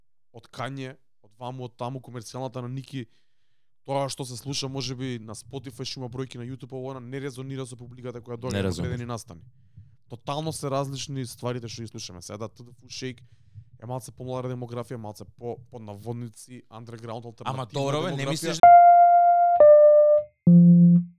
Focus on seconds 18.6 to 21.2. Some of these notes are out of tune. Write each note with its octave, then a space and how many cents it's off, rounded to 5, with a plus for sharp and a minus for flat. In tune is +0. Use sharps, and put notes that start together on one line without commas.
F5 +0
D5 +25
F3 -15